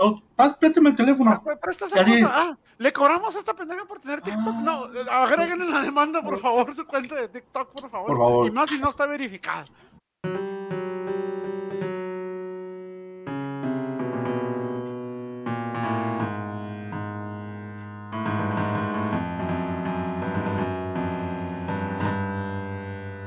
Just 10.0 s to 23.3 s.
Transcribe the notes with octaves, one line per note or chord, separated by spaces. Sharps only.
F#3
G3
F#3
G3
G3
G3
F#3
C#3
C3
B2
A#2
B2
A#2
A#2
A2
G#2
G#2
A2
G#2
G2
A2
G#2
G#2
A2
F2
F#2
F2
F#2
G2
G#2
G2
F#2
F2
G2
G#2
G2